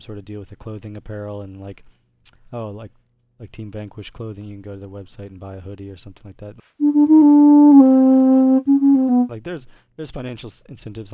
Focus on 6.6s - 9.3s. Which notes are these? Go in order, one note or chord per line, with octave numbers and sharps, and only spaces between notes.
D4
D4
D#4
D4
C#4
C4
C#4
C#4
C4
B3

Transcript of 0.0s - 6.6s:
sort of deal with the clothing, apparel, and like, oh, like like Team Vanquish clothing, you can go to their website and buy a hoodie or something like that.